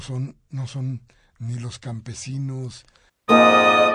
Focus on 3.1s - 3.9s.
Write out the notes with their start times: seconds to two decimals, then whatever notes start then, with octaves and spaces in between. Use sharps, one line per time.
3.29 F2 G#2 A#3 A#4 D5 D#5 G#5 D#6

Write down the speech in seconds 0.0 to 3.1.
son, no son ni los campesinos,